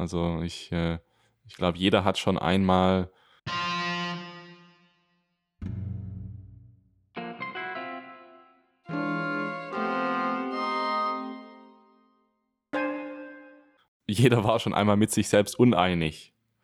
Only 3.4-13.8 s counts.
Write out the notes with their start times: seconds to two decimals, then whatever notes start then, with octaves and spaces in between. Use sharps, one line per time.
3.47 F3 C5
5.62 A#1 F#2
7.17 D3 F3 A#3
7.39 C2 C5 C6
7.55 E4 F#4
7.75 C4 F4 E5
8.89 E3 G#3 D4 F4 C#5 F5
9.73 F3 A3 B3 C4 G4 C5
10.53 D#4 D#5 C6
12.73 D4 C5 G#5